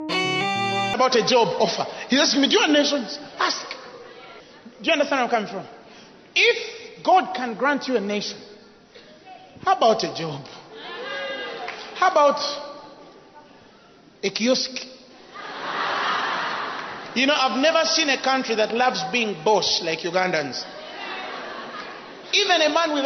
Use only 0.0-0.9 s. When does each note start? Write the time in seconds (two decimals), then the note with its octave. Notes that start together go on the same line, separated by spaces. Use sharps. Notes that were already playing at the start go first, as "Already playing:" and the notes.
Already playing: D#4
0.09 F3 F#4
0.24 C#3
0.40 G3 G4
0.55 A#2
0.72 G3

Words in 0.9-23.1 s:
about a job offer. He's asking me, do you want nations? Ask. Do you understand where I'm coming from? If God can grant you a nation, how about a job? How about a kiosk? You know, I've never seen a country that loves being boss like Ugandans. Even a man with